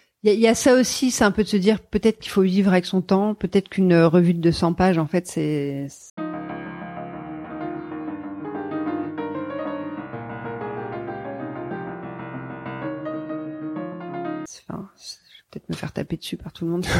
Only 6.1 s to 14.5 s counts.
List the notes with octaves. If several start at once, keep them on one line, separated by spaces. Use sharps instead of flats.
F3 D#4
C#2
C#2
F3
F3
C#2
D#2
D#3
D#2
D#4
D#3 F4
D#3
D#2
G2
G2
D#3 G#4
G2 G4
D#3 D#4
G2 F4
D#3
G2 A#4
D#3 C5
D#3 C#5
D#5
G2 C#5
D#3
C2
A#2
C2
A#2 A#4
C2 G#4
A#2 G4
C#2 F4
C#2 G4
C#2 C#4
C3 D#4
C#2 F4
F3 G4
C2
C2
C2
C3
C2
C2
D#3 C#5
D#3
D#5
D#3
D#3 D#5
D#3
D#3
F3 C#5
F3
F4
C#3
F4
D#4